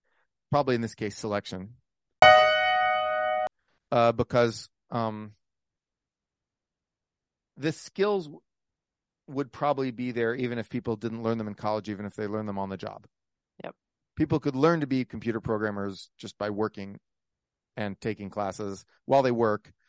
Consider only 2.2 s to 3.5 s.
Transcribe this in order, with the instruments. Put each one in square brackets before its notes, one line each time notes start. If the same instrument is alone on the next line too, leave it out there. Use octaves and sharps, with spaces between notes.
[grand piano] D#5 F#5